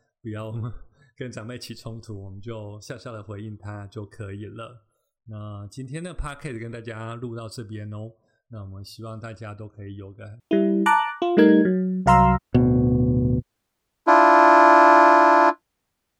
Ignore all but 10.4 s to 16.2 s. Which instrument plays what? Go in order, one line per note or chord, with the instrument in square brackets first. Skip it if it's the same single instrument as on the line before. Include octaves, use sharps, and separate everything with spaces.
[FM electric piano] G3 E4
A5 A#5 D6 F#6
F4
G3 A3 D#4 A#4 G#6
F#3
C2 F#3 F5 A#5 C6 E6
[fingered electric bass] D1 B2
[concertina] D4 E4 F4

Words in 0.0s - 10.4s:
不要跟长辈起冲突，我们就笑笑的回应他就可以了。那今天的 p a c k e t 跟大家录到这边哦。那我们希望大家都可以有个